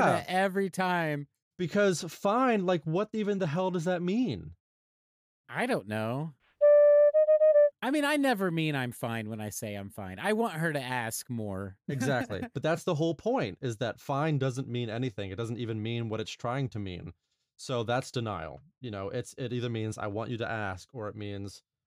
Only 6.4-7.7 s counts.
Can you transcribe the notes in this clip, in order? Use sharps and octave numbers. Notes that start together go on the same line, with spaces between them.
D5
D#5
D#5
D#5
D5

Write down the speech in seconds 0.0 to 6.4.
that every time. Because fine, like what even the hell does that mean? I don't know.